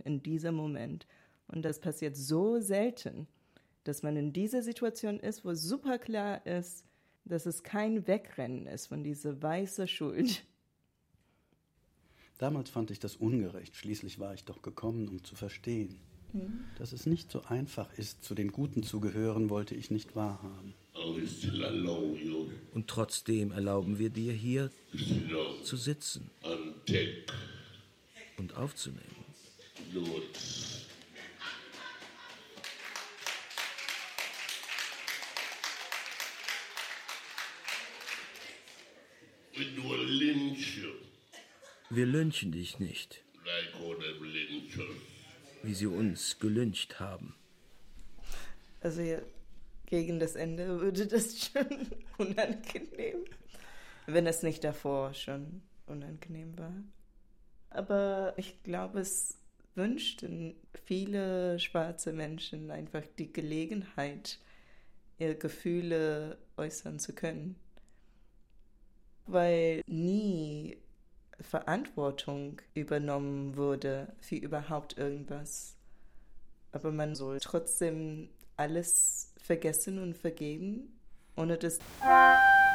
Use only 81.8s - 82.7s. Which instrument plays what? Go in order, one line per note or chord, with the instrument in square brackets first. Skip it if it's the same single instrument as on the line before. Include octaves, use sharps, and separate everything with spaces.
[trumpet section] C4 F4 G5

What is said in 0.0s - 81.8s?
in diesem Moment. Und das passiert so selten, dass man in dieser Situation ist, wo super klar ist, dass es kein Wegrennen ist von dieser weißen Schuld. Damals fand ich das ungerecht. Schließlich war ich doch gekommen, um zu verstehen. Dass es nicht so einfach ist, zu den Guten zu gehören, wollte ich nicht wahrhaben. Und trotzdem erlauben wir dir hier zu sitzen und aufzunehmen. Notes. We do lynch you Wir lynchen dich nicht, wie sie uns gelyncht haben. Also ja, gegen das Ende würde das schon unangenehm, wenn es nicht davor schon unangenehm war. Aber ich glaube, es wünschten viele schwarze Menschen einfach die Gelegenheit, ihre Gefühle äußern zu können. Weil nie Verantwortung übernommen wurde für überhaupt irgendwas. Aber man soll trotzdem alles vergessen und vergeben, ohne dass